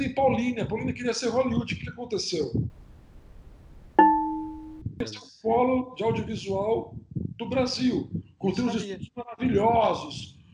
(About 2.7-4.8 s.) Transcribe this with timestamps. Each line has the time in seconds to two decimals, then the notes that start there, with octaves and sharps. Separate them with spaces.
3.99 D#4